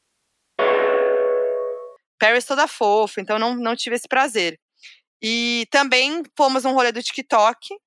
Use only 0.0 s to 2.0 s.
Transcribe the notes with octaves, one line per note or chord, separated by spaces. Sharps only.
G#4 B4 C#5 D#5 E5